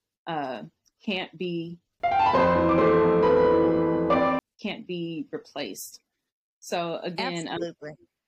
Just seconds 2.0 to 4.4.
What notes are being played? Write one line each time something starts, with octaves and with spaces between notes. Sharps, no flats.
F5
G5
A5
B5
F2 C5 C6
E3
D6
A3 C5 C6
F2
F2 B4 B5
E3
A3
F2
C4 D5 D6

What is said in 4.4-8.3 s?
can't be replaced. So again, um,